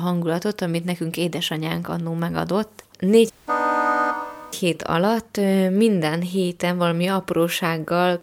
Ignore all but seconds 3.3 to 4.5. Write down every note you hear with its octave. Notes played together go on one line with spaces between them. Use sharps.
B3 D4 D#4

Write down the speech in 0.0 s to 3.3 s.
hangulatot, amit nekünk édesanyánk annó megadott, négy